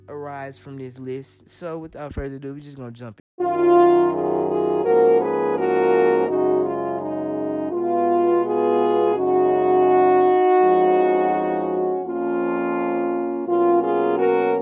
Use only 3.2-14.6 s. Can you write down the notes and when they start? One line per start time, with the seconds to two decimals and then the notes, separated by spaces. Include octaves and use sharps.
3.41 F#2 D#3 F#3 F4
4.12 F4 G#4
4.49 F4 G#4
4.84 G#2 F3 A#3 C#4 F#4 A#4
5.20 G#4 B4
5.56 F#4 A#4
6.28 F#2 C#3 G#3 D#4 F#4
6.64 F4
7.00 D#4
7.72 B2 G#3 B3 F4
8.44 F4 G#4
9.15 F#2 C#3 G#3 D#4 F#4
10.59 F2 F3 G#3 C#4
12.03 F2 F3 A#3 C#4 F4
13.47 B2 F#3 A#3 C#4 F4
13.82 F4 G#4
14.18 F#4 A#4